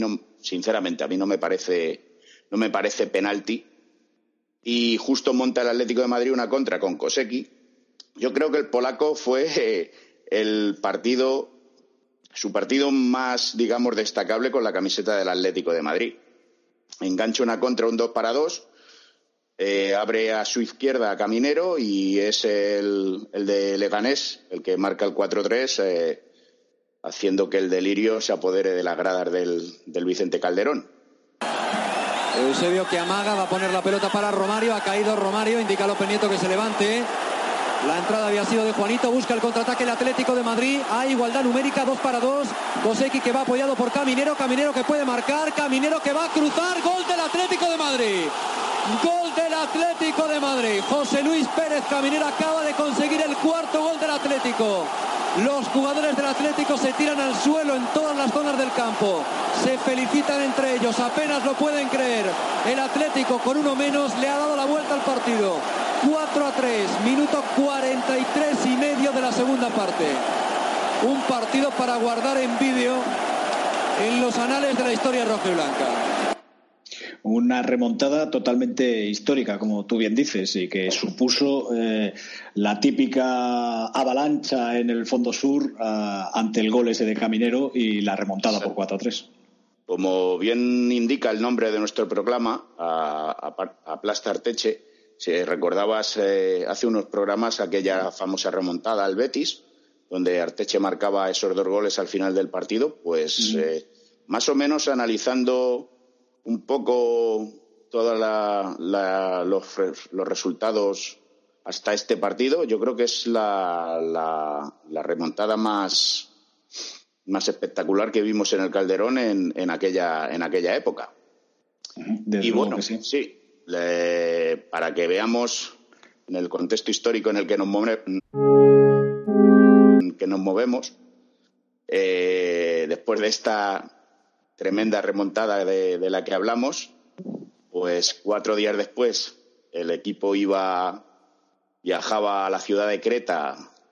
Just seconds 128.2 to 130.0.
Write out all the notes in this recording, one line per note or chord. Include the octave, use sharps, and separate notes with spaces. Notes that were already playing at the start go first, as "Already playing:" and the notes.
C#3 G#3 C#4 G#4
G#3 C4 G4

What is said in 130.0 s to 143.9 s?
que nos movemos, eh, después de esta tremenda remontada de, de la que hablamos, pues cuatro días después el equipo iba, viajaba a la ciudad de Creta